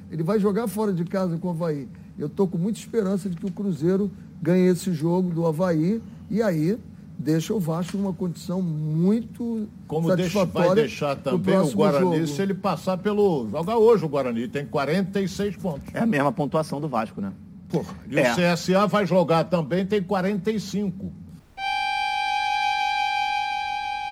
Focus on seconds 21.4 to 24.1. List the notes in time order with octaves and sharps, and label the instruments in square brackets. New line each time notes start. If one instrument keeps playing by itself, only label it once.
[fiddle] G5 G#5